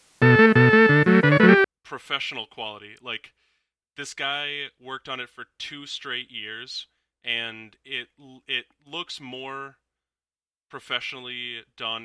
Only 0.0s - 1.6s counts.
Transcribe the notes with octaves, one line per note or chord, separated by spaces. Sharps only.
B2 A4
A3
B2 A4
A3
D3
F#3 A3
D3 B4
C#5
F#3 A3 B4
G4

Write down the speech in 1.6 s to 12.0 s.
professional quality. Like this guy worked on it for two straight years, and it it looks more professionally done.